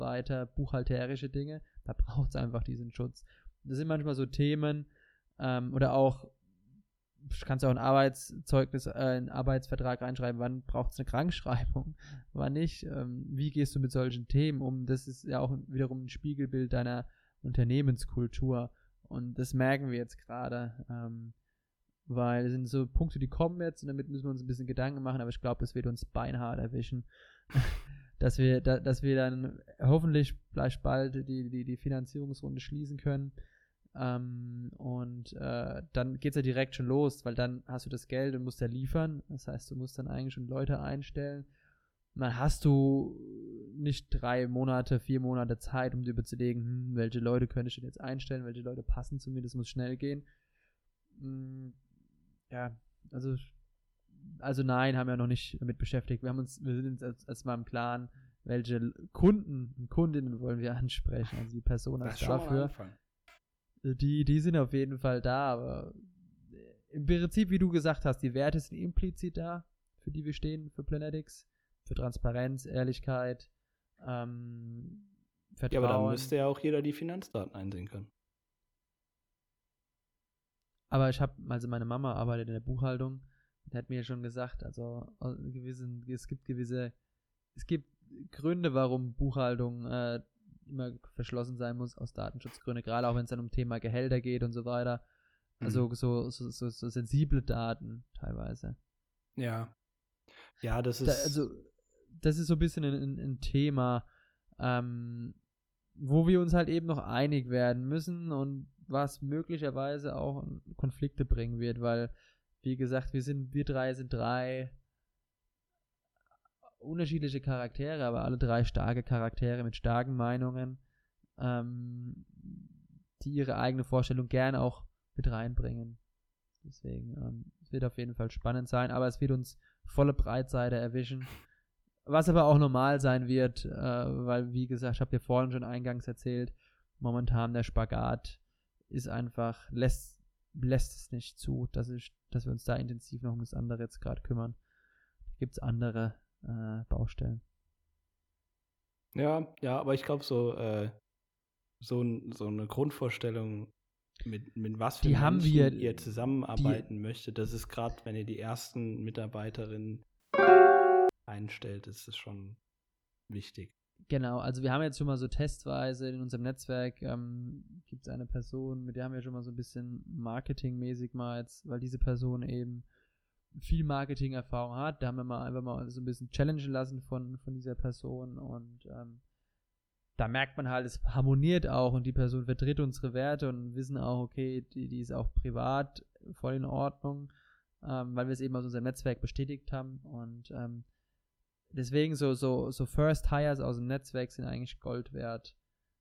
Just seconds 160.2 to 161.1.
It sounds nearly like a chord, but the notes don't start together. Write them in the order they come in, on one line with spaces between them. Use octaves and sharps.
C#5 G4 F5 F#4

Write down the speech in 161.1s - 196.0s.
einstellt, ist es schon wichtig. Genau, also wir haben jetzt schon mal so testweise in unserem Netzwerk ähm, gibt es eine Person, mit der haben wir schon mal so ein bisschen marketingmäßig mal jetzt, weil diese Person eben viel Marketing-Erfahrung hat. Da haben wir mal einfach mal so ein bisschen challengen lassen von, von dieser Person und ähm, da merkt man halt, es harmoniert auch und die Person vertritt unsere Werte und wissen auch, okay, die, die ist auch privat voll in Ordnung, ähm, weil wir es eben aus unserem Netzwerk bestätigt haben und ähm, deswegen so, so, so First Hires aus dem Netzwerk sind eigentlich Gold wert.